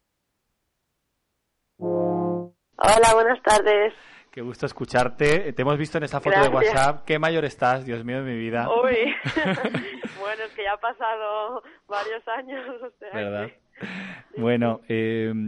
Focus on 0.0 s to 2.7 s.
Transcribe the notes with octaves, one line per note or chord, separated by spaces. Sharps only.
G#2 F3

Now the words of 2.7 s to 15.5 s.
Hola, buenas tardes. Qué gusto escucharte. Te hemos visto en esa foto de. WhatsApp. Qué mayor estás, Dios mío de mi vida. Uy, bueno, es que ya ha pasado varios años. O sea que- ¿Verdad? Bueno, eh,